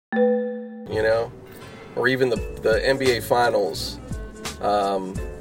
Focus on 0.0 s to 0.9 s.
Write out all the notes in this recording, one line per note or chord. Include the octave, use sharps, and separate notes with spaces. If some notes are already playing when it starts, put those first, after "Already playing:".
A3 B4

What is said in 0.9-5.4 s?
You know, or even the the NBA Finals. Um,